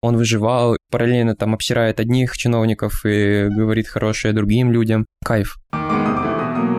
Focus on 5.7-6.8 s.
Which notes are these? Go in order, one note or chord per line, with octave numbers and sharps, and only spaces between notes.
D#3 D6
G#3 B3 D6
C3 D#6
D6
E3 A3
B2 D#6
F#3 A#3 D#6